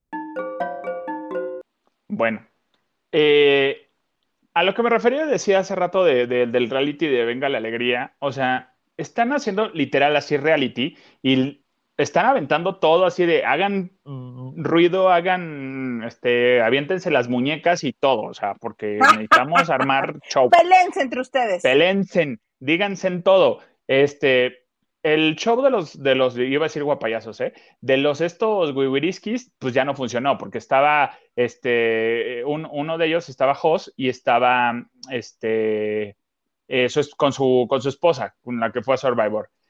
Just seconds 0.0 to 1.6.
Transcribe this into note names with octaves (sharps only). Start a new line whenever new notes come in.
D#4
G#4 C5
F4 C#5 F5
G#4 C5
D#4
F#4 C5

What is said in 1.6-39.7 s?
Bueno, eh, a lo que me refería, decía hace rato del reality de Venga la Alegría, o sea, están haciendo literal así reality y están aventando todo así de hagan ruido, hagan, este, aviéntense las muñecas y todo, o sea, porque necesitamos armar show. Pelense entre ustedes. Pelense, díganse en todo. Este, el show de los, de los, iba a decir guapayazos, ¿eh? De los estos wiwiriskis, pues ya no funcionó, porque estaba, este, uno de ellos estaba Jos y estaba, este, eso es con su, con su esposa, con la que fue a Survivor.